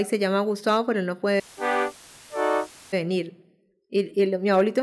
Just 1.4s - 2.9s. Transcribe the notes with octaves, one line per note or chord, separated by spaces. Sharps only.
B3 D4 G4
D#4 F#4 A4 D5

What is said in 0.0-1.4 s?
y se llama Gustavo, pero él no puede